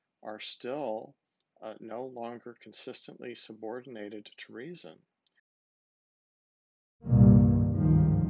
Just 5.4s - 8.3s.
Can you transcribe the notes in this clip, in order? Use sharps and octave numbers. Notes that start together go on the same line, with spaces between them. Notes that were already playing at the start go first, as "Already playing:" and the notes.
C2 G2 A#2 D#3 A#3
G1 C#2 G#2 C3 D#3 F3